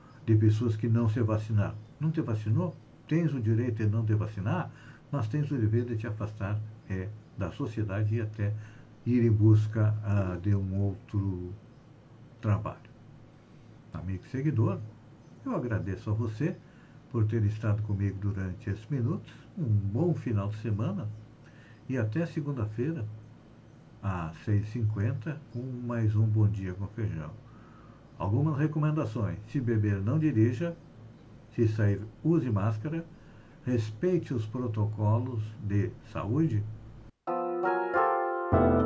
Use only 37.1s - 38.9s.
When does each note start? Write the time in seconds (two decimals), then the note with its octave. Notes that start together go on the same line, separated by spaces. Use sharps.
37.27 F3 B3 E6
37.63 F#3 A#4 G#5
37.94 F4 G4 A4 C5
38.52 F1 B3 E4 G4 E5 F#5